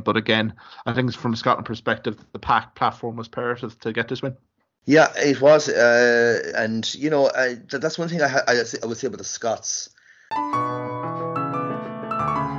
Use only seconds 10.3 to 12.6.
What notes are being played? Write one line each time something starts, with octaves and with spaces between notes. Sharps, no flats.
A5
D4 B5
B2 C#6
B2
B2
E3
E3
C#3 E6
B3 D6
A3
A3
A3
E6
D2 D6
C#6
C#3 B5